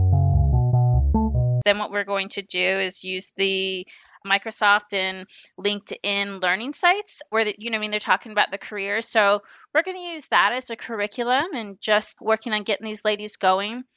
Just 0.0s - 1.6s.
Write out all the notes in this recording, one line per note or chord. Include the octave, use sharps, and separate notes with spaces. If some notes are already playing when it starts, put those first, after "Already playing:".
Already playing: F#2
C#3
C#2
B2
B2
C#2
C#2 A3
B2